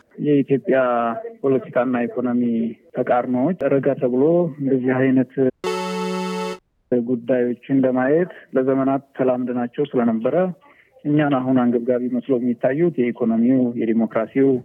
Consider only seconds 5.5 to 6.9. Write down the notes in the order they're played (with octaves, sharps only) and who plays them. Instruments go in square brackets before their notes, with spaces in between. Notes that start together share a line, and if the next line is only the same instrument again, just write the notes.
[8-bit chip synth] F#3 A4